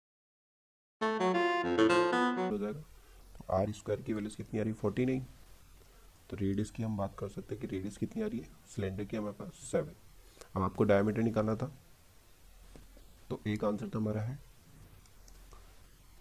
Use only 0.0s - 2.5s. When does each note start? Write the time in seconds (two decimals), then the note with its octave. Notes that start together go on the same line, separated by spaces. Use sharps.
1.01 A3
1.20 F#3
1.34 F4
1.64 F2
1.77 A2
1.89 F3
2.12 B3
2.37 F#3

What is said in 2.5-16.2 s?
हो जाएगा। तो आर स्क्वायर की वैल्यूज़ कितनी आ रही है? फोर्टी नाइन तो रेडियस की हम बात कर सकते हैं कि रेडियस कितनी आ रही है? सिलेंडर की हमारे पास सेवन अब आपको डायमीटर निकालना था। तो एक आंसर तो हमारा है।